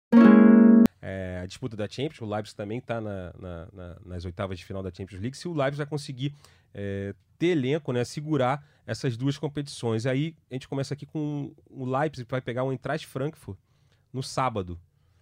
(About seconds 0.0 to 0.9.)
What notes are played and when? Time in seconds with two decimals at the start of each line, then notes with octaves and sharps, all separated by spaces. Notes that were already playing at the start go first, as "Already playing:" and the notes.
0.12 A#3
0.16 C#4
0.20 E4
0.24 G#3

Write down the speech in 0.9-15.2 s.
é, a disputa da Champions. O Leipzig também está na, na- na- nas oitavas de final da Champions League. Se o Leipzig vai conseguir é, ter elenco, né, segurar essas duas competições. Aí a gente começa aqui com o Leipzig, que vai pegar o Eintracht Frankfurt no sábado.